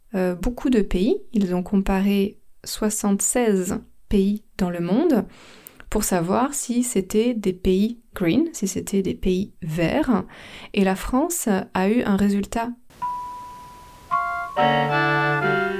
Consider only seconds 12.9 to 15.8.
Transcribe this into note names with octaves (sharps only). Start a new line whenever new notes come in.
B5
F5 C6 C#6
D3 A#3 C#4 D5 F#5 A#5 E6
D4 E4 A5
G3 F#4 F5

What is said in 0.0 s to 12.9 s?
beaucoup de pays, ils ont comparé 76 pays dans le monde pour savoir si c'était des pays green, si c'était des pays verts. Et la France a eu un résultat